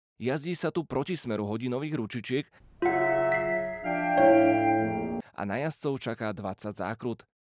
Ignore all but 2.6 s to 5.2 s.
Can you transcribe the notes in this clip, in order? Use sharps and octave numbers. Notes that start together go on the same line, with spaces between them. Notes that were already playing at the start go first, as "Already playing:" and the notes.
C#3 F#3 F4 E5 F#5
B6 C7
F3 D4 E5 F5 G5
A2 D4 E4 C#5
A#1 F2 A#3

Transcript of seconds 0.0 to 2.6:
Jazdí sa tu proti smeru hodinových ručičiek